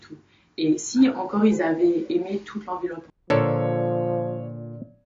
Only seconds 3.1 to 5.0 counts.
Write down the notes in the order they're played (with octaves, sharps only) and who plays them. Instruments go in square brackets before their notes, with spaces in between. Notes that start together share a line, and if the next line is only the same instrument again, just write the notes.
[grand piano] A#2 [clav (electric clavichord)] D3 A4 A#4 [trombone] F3 [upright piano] C#5